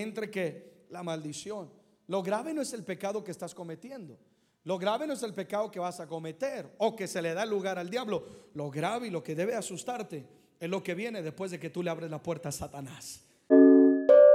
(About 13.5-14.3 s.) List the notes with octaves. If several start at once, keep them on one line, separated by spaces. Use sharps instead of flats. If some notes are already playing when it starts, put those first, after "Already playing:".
Already playing: C#4 F#4 A4 D#5
C5 D5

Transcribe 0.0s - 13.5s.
entre que la maldición. Lo grave no es el pecado que estás cometiendo. Lo grave no es el pecado que vas a cometer o que se le da lugar al diablo. Lo grave y lo que debe asustarte es lo que viene después de que tú le abres la puerta a Satanás.